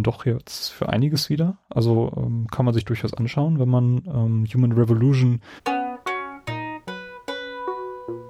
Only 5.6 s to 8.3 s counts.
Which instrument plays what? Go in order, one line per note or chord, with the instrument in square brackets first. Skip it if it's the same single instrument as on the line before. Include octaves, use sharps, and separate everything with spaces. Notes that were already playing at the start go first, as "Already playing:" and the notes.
[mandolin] B3 [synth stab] C#4
[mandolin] C#4 [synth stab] F#4
[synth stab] A#2 [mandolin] D#4
[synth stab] F#3 [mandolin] B4
[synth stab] C#4 [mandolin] B4
[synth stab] F#4
A#2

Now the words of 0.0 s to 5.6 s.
doch jetzt für einiges wieder. Also ähm, kann man sich durchaus anschauen, wenn man ähm, Human Revolution